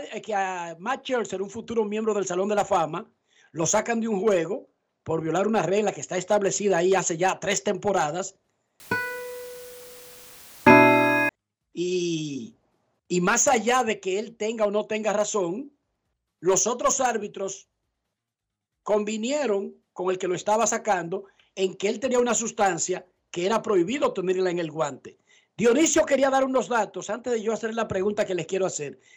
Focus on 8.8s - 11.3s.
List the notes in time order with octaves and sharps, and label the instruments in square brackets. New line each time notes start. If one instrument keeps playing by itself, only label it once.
[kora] B4
[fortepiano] B2 [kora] D4 E4 [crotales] G#6 C7 D#7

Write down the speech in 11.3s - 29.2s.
Y, y más allá de que él tenga o no tenga razón, los otros árbitros convinieron con el que lo estaba sacando en que él tenía una sustancia que era prohibido tenerla en el guante. Dionisio quería dar unos datos antes de yo hacer la pregunta que les quiero hacer.